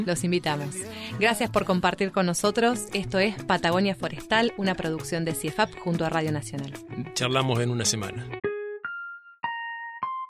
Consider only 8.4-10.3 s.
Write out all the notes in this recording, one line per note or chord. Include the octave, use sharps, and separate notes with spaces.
G#4
F6
A#5
C6